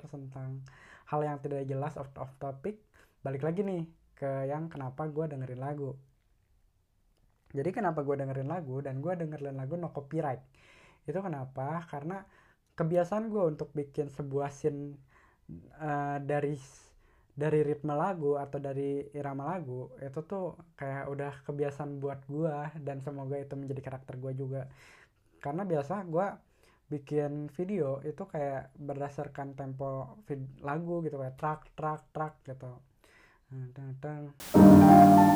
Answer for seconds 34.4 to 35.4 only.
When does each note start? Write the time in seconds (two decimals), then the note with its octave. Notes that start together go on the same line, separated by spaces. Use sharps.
34.54 G2 D#3 G3 A#3 D4 D#4 D#5
34.81 G5
34.88 F4 F5
35.17 A5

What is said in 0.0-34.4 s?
tentang hal yang tidak jelas off, off topic. Balik lagi nih ke yang kenapa gue dengerin lagu. Jadi kenapa gue dengerin lagu dan gue dengerin lagu no copyright. Itu kenapa? Karena kebiasaan gue untuk bikin sebuah scene uh, dari dari ritme lagu atau dari irama lagu itu tuh kayak udah kebiasaan buat gue dan semoga itu menjadi karakter gue juga. Karena biasa gue bikin video itu kayak berdasarkan tempo lagu gitu kayak track track track gitu.